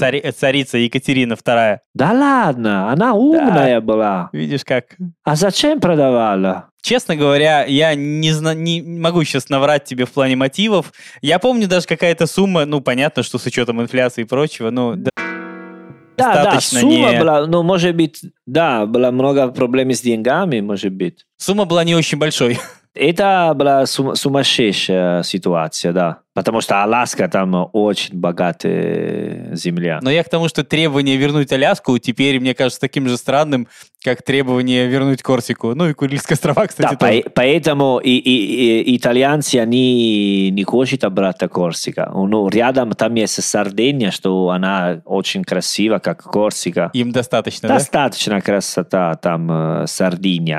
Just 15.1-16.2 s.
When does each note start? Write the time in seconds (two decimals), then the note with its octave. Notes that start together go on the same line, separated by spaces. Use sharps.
15.17 F#3 A#3 B3 E4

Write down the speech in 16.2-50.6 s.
достаточно да, сумма не... была, ну, может быть, да, было много проблем с деньгами, может быть. Сумма была не очень большой. Это была сум- сумасшедшая ситуация, да. Потому что Аляска там очень богатая земля. Но я к тому, что требование вернуть Аляску теперь, мне кажется, таким же странным, как требование вернуть Корсику. Ну и Курильские острова, кстати, да, тоже. По- поэтому и, и, и итальянцы, они не хотят обратно Корсика. Ну, рядом там есть Сардиния, что она очень красива, как Корсика. Им достаточно, Достаточно да? красота там э, Сардиния.